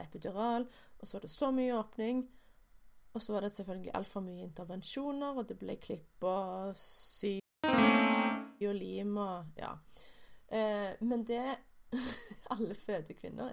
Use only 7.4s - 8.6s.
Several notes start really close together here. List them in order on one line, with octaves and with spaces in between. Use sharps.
D#4 C4 A#3 A3 C#4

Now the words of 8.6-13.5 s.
og lim og ja. Eh, men det Alle fødekvinner